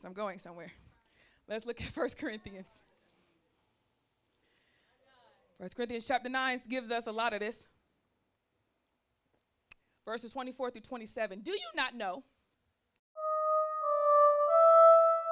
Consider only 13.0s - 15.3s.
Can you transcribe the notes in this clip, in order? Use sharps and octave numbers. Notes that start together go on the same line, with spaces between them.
D#5
D5
E5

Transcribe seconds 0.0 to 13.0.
I'm going somewhere. Let's look at 1 Corinthians. 1 Corinthians chapter 9 gives us a lot of this. Verses 24 through 27. Do you not know